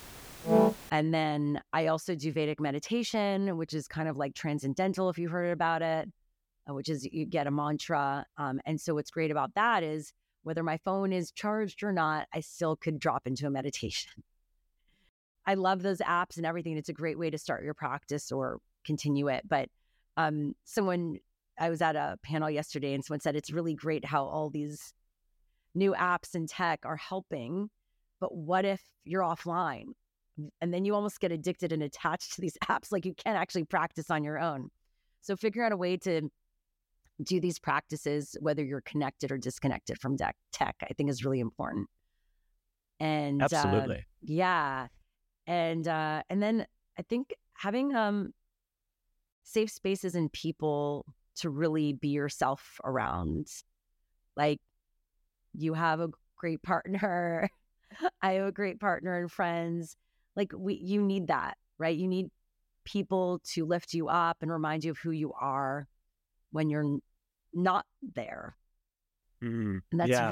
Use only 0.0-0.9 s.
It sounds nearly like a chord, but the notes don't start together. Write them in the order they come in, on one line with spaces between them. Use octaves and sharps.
E3 A3 G3